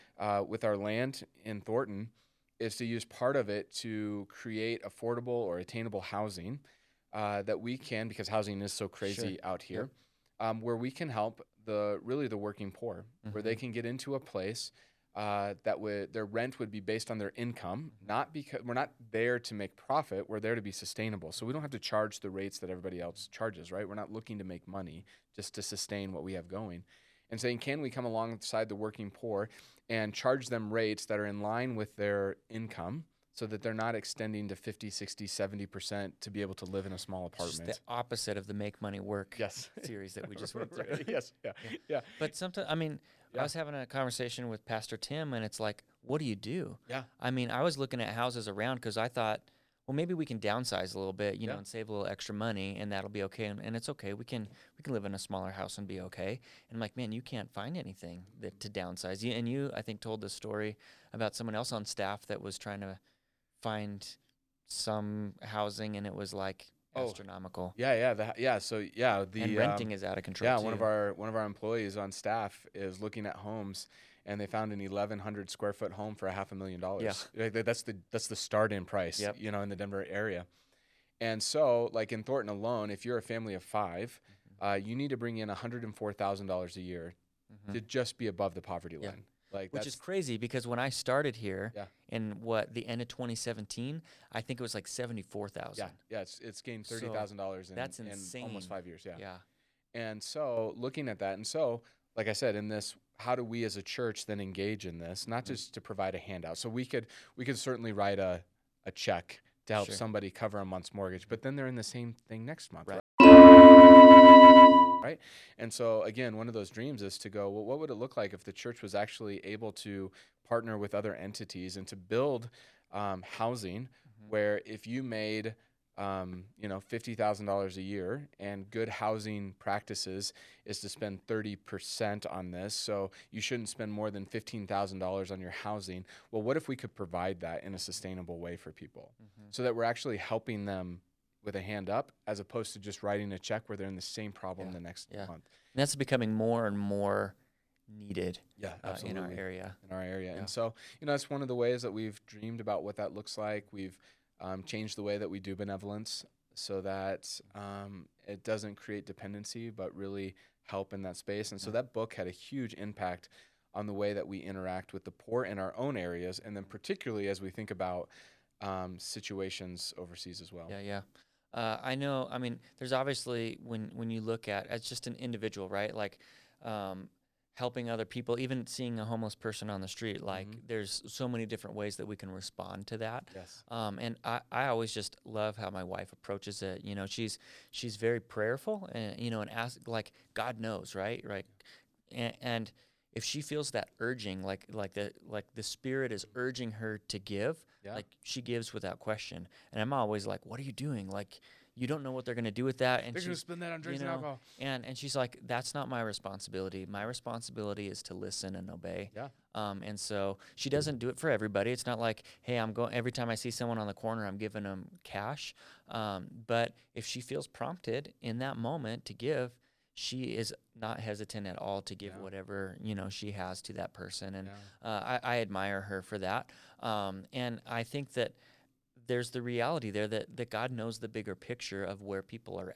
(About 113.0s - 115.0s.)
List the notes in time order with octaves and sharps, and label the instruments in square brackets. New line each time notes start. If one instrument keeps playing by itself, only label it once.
[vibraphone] C4 D#5 [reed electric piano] C#4 F4 A4 [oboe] B5